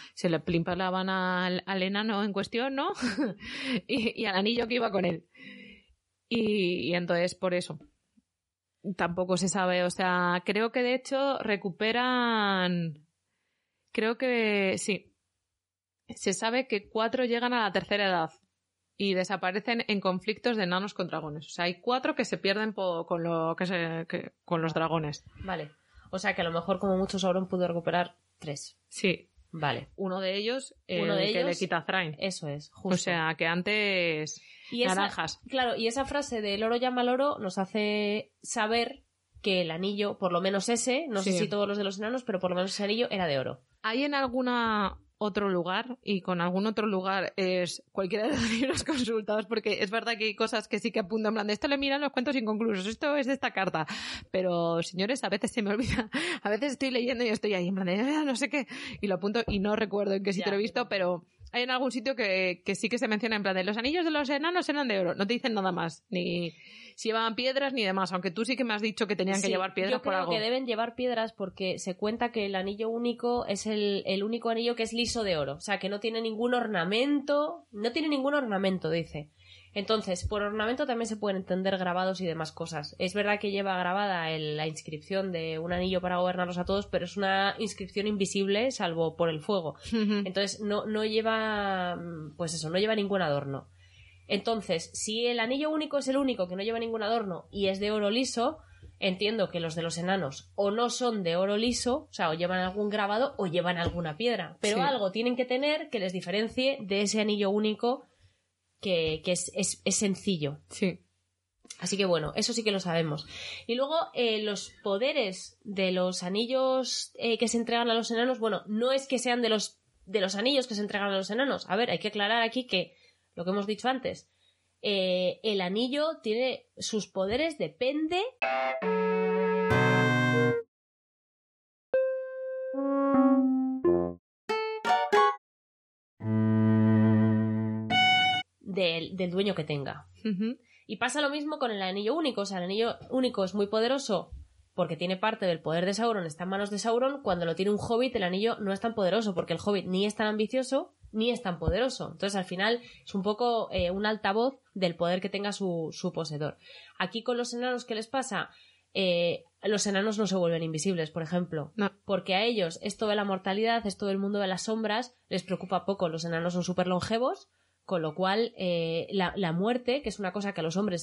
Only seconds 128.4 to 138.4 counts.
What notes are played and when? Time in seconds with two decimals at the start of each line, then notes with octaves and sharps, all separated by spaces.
128.43 E5 G5
128.83 F#3 A4
129.70 B2 D3 C5
130.33 A#4
131.94 C5
132.75 C#4
133.14 C4
133.85 F2 F4
134.49 A4
134.85 A#4 D5 F#5
135.12 G#4 B4 C#6
136.24 A2
137.92 F#5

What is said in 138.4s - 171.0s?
del, del dueño que tenga. Y pasa lo mismo con el anillo único. O sea, el anillo único es muy poderoso porque tiene parte del poder de Sauron, está en manos de Sauron. Cuando lo tiene un hobbit, el anillo no es tan poderoso porque el hobbit ni es tan ambicioso ni es tan poderoso. Entonces, al final, es un poco eh, un altavoz del poder que tenga su, su poseedor. Aquí con los enanos, ¿qué les pasa? Eh, los enanos no se vuelven invisibles, por ejemplo. No. Porque a ellos esto de la mortalidad, esto del mundo de las sombras, les preocupa poco. Los enanos son súper longevos, con lo cual eh, la, la muerte, que es una cosa que a los hombres